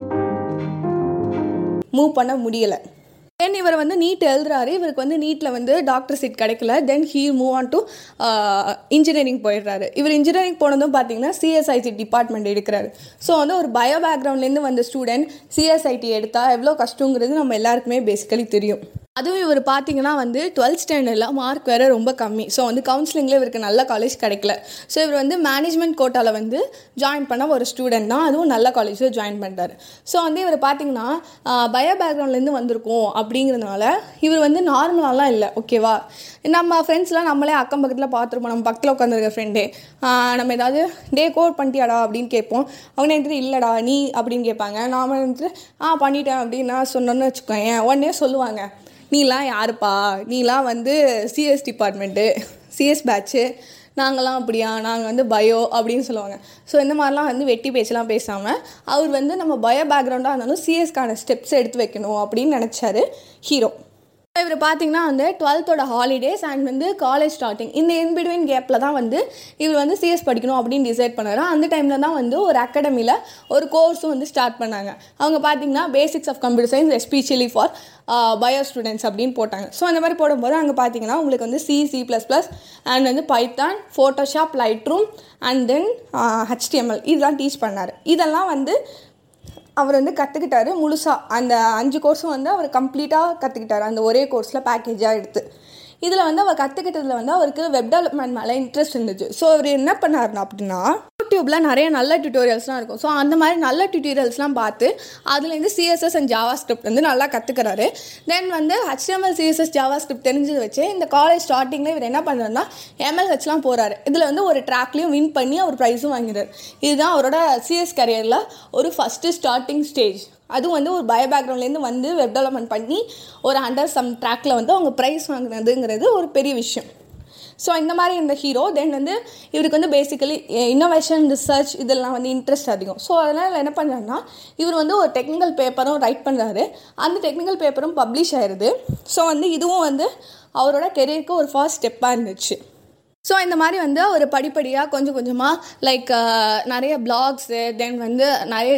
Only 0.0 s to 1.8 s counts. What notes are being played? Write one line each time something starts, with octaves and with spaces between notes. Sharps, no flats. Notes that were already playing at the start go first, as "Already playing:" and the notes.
Already playing: G2 C4 D#4
G#2 D#4 G4
G3
D#3
G3
G3 F4
F2
G#2
D#4
F3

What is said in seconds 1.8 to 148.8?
மூவ் பண்ண முடியலை. தென் இவர் வந்து நீட் எழுதுறாரு. இவருக்கு வந்து நீட்டில் வந்து டாக்டர் சீட் கிடைக்கல. Then he move on to engineering போயிடுறாரு. இவர் இன்ஜினியரிங் போனதும் பார்த்தீங்கன்னா சிஎஸ்ஐடி டிபார்ட்மெண்ட் எடுக்கிறாரு. ஸோ வந்து ஒரு பயோ பேக்ரவுண்ட்லேருந்து வந்த ஸ்டூடெண்ட் சிஎஸ்ஐடி எடுத்தால் எவ்வளோ கஷ்டங்கிறது நம்ம எல்லாருக்குமே பேசிக்கலி தெரியும். அதுவும் இவர் பார்த்தீங்கன்னா வந்து டுவெல்த் ஸ்டாண்டர்டில் மார்க் வேறு ரொம்ப கம்மி. ஸோ வந்து கவுன்சிலிங்கில் இவருக்கு நல்ல காலேஜ் கிடைக்கல. ஸோ இவர் வந்து மேனேஜ்மெண்ட் கோட்டாவில் வந்து ஜாயின் பண்ண ஒரு ஸ்டூடெண்ட் தான். அதுவும் நல்ல காலேஜில் ஜாயின் பண்ணிட்டாரு ஸோ வந்து இவர் பார்த்தீங்கன்னா பயோ பேக்ரவுண்ட்லேருந்து வந்திருக்கோம் அப்படிங்கிறதுனால இவர் வந்து நார்மலாலாம் இல்லை. ஓகேவா நம்ம ஃப்ரெண்ட்ஸ்லாம் நம்மளே அக்கம் பக்கத்தில் பார்த்துருப்போம் நம்ம பக்கத்தில் உட்காந்துருக்க ஃப்ரெண்டே நம்ம ஏதாவது டே கோட் பண்ணிட்டியாடா அப்படின்னு கேட்போம். அவங்க வந்துட்டு இல்லைடா நீ அப்படின்னு கேட்பாங்க. நாம வந்துட்டு ஆ பண்ணிட்டேன் அப்படின்னு நான் சொன்னோன்னு வச்சுக்கோங்க உடனே சொல்லுவாங்க. நீலாம் யாருப்பா? நீலாம் வந்து சிஎஸ் டிபார்ட்மெண்ட்டு சிஎஸ் பேட்ச்சு நாங்களாம் அப்படியா? நாங்கள் வந்து பயோ அப்படின்னு சொல்லுவாங்க. ஸோ இந்த மாதிரிலாம் வந்து வெட்டி பேச்செலாம் பேசாமல் அவர் வந்து நம்ம பயோ பேக்ரவுண்டாக இருந்தாலும் சிஎஸ்க்கான ஸ்டெப்ஸ் எடுத்து வைக்கணும் அப்படின்னு நினச்சாரு ஹீரோ இவர் பார்த்தீங்கன்னா வந்து டுவெல்த்தோட ஹாலிடேஸ் அண்ட் வந்து காலேஜ் ஸ்டார்டிங் இந்த இன்பிட்வீன் கேப்பில் தான் வந்து இவர் வந்து சிஎஸ் படிக்கணும் அப்படின்னு டிசைட் பண்ணாரு. அந்த டைமில் தான் வந்து ஒரு அகாடமியில் ஒரு கோர்ஸும் வந்து ஸ்டார்ட் பண்ணாங்க. அவங்க பார்த்தீங்கன்னா basics of computer science especially for bio students அப்படின்னு போட்டாங்க. ஸோ அந்த மாதிரி போடும்போது அங்கே பார்த்தீங்கன்னா உங்களுக்கு வந்து C C plus plus and வந்து Python Photoshop Lightroom and then HTML இதெல்லாம் டீச் பண்ணார். இதெல்லாம் வந்து அவர் வந்து கற்றுக்கிட்டாரு முழுசாக அந்த அஞ்சு கோர்ஸும் வந்து அவர் கம்ப்ளீட்டாக கற்றுக்கிட்டாரு அந்த ஒரே கோர்ஸில் பேக்கேஜாக எடுத்து. இதில் வந்து அவர் கற்றுக்கிட்டதுல வந்து அவருக்கு வெப் டெவலப்மெண்ட் மேலே இன்ட்ரெஸ்ட் இருந்துச்சு. ஸோ அவர் என்ன பண்ணாருன்னா அப்படின்னா யூடியூப்பில் நிறைய நல்ல டியூட்டோரியல்ஸ்லாம் இருக்கும். ஸோ அந்த மாதிரி நல்ல டியூட்டோரியல்ஸ்லாம் பார்த்து அதுலேருந்து சிஎஸ்எஸ் அண்ட் ஜாவா ஸ்கிரிப்ட் வந்து நல்லா கற்றுக்கிறாரு தென் வந்து ஹெச்டிஎம்எல் சிஎஸ்எஸ் ஜாவா ஸ்கிரிப்ட் தெரிஞ்சது வச்சு இந்த காலேஜ் ஸ்டார்டிங்கில் இவர் என்ன பண்ணுறாருன்னா எம்எல்ஹெச்லாம் போகிறாரு இதில் வந்து ஒரு ட்ராக்லேயும் வின் பண்ணி அவர் ப்ரைஸும் வாங்கிறார் இதுதான் அவரோட சிஎஸ் கரியரில் ஒரு ஃபஸ்ட்டு ஸ்டார்டிங் ஸ்டேஜ் அதுவும் வந்து ஒரு பயோ பேக்ரவுண்ட்லேருந்து வந்து வெப் டெவலப்மெண்ட் பண்ணி ஒரு ஹண்ட்ரட் சம் ட்ராக்கில் வந்து அவங்க ப்ரைஸ் வாங்கினதுங்கிறது ஒரு பெரிய விஷயம். ஸோ இந்த மாதிரி இந்த ஹீரோ தென் வந்து இவருக்கு வந்து பேசிக்கலி இன்னோவேஷன் ரிசர்ச் இதெல்லாம் வந்து இன்ட்ரெஸ்ட் அதிகம். ஸோ அதனால் என்ன பண்ணுறாருன்னா இவர் வந்து ஒரு டெக்னிக்கல் பேப்பரும் ரைட் பண்ணுறாரு அந்த டெக்னிக்கல் பேப்பரும் பப்ளிஷ் ஆயிடுது ஸோ வந்து இதுவும் வந்து அவரோட கெரியருக்கு ஒரு ஃபர்ஸ்ட் ஸ்டெப்பாக இருந்துச்சு. ஸோ இந்த மாதிரி வந்து அவர் படிப்படியாக கொஞ்சம் கொஞ்சமாக லைக் uh, நிறைய பிளாக்ஸு தென் வந்து நிறைய